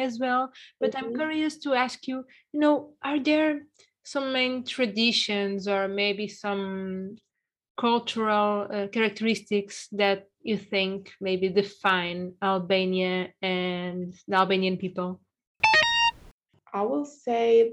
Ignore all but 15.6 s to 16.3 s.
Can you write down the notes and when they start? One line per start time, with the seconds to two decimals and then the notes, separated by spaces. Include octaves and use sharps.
15.64 A5
15.74 D#5
15.83 A#5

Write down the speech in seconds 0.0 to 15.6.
as well. But mm -hmm. I'm mm-hmm. curious to ask you, you know, are there some main traditions or maybe some cultural uh, characteristics that you think maybe define Albania and the Albanian people?